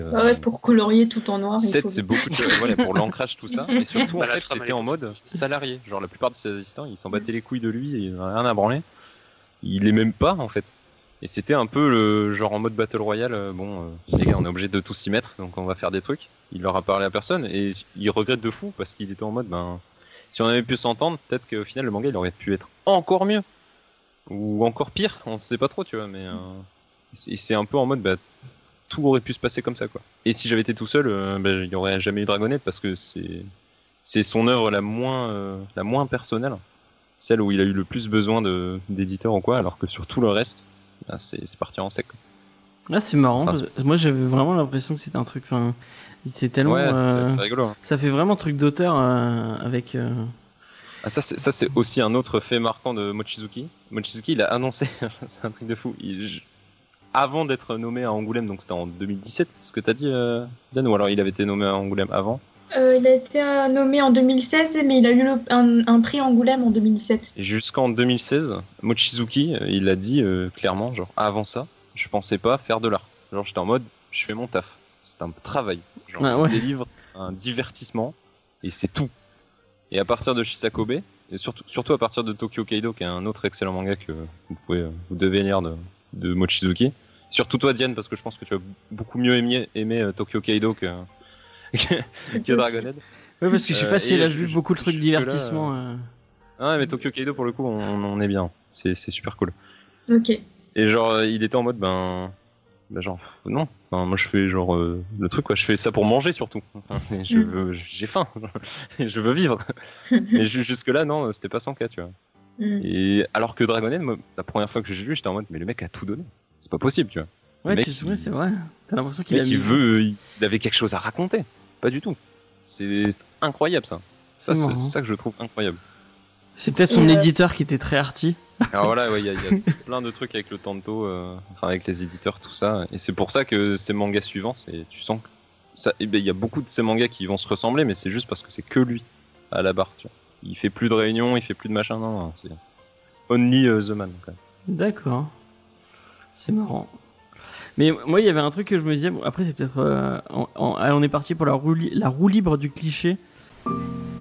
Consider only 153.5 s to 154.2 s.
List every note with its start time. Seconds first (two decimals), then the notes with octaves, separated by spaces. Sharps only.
153.66 F2 C3 A#3 D6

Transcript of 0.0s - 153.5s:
euh, Ah ouais, pour colorier tout en noir. il 7 faut- c'est beaucoup de choses voilà, pour l'ancrage tout ça et surtout en Bah, fait c'était en mode salarié genre la plupart de ses assistants ils s'en battaient les couilles de lui et il en a rien à branler il les même pas en fait et c'était un peu le genre en mode battle royale euh, bon euh, les gars on est obligé de tous s'y mettre donc on va faire des trucs il leur a parlé à personne et il regrette de fou parce qu'il était en mode ben si on avait pu s'entendre peut-être qu'au final le manga il aurait pu être encore mieux ou encore pire on sait pas trop tu vois mais euh, c'est c'est un peu en mode bah tout aurait pu se passer comme ça quoi. Et si j'avais été tout seul, euh, ben, il n'y aurait jamais eu Dragonette parce que c'est c'est son œuvre la moins euh, la moins personnelle, celle où il a eu le plus besoin de d'éditeurs ou quoi, alors que sur tout le reste, ben, c'est c'est parti en sec. quoi. Là, c'est marrant. Enfin, parce que moi, j'avais vraiment l'impression que c'était un truc. Enfin, c'est tellement. Ouais, euh, c'est- rigolo. hein. ça fait vraiment truc d'auteur euh, avec. euh, Ah, ça c'est ça c'est aussi un autre fait marquant de Mochizuki. Mochizuki il a annoncé, c'est un truc de fou. Il- avant d'être nommé à Angoulême, donc c'était en 2017, ce que t'as dit, euh, Diane, ou alors il avait été nommé à Angoulême avant. Euh, il a été euh, nommé en 2016, mais il a eu le- un, un prix Angoulême en 2017. Et jusqu'en 2016, Mochizuki, euh, il a dit euh, clairement, genre, avant ça, je pensais pas faire de l'art. Genre, j'étais en mode, je fais mon taf. C'est un travail. Genre, Ah ouais. des livres, un divertissement, et c'est tout. Et à partir de Shisakobe, et surtout, surtout à partir de Tokyo Kaido, qui est un autre excellent manga que vous pouvez, vous devez lire de, de Mochizuki. Surtout toi, Diane, parce que je pense que tu as beaucoup mieux aimé, aimé euh, Tokyo Kaido que, que, Dragonhead. Ouais, parce que je sais Euh, pas si et elle a je- vu beaucoup le truc jusque-là, divertissement. euh. Ah, ouais, mais Tokyo Kaido, pour le coup, on, on est bien. C'est c'est super cool. Ok. Et genre, il était en mode, ben, ben genre, non. Enfin, moi, je fais genre euh, le truc, quoi. Je fais ça pour manger surtout. Enfin, je Mm. veux, j'ai faim. je veux vivre. Et ju- jusque là, non, c'était pas son cas, tu vois. Mm. Et alors que Dragonhead, moi, la première fois que j'ai lu, j'étais en mode, mais le mec a tout donné. C'est pas possible, tu vois. Ouais, mec, tu sais, il- ouais, c'est vrai. T'as l'impression qu'il a mis. il veut, il avait quelque chose à raconter. Pas du tout. C'est incroyable, ça. Ça, C'est ça que je trouve incroyable. C'est peut-être son euh, éditeur qui était très arty. Alors voilà, ouais, il y, a- il y a plein de trucs avec le Tanto, euh, enfin avec les éditeurs, tout ça. Et c'est pour ça que ces mangas suivants, c'est, tu sens que ça, eh ben, il y a beaucoup de ces mangas qui vont se ressembler, mais c'est juste parce que c'est que lui à la barre. Tu vois. Il fait plus de réunions, il fait plus de machin, non, non only euh, the man. D'accord. C'est marrant. Mais moi, il y avait un truc que je me disais. après, c'est peut-être. euh, on est parti pour la roue, libre du cliché.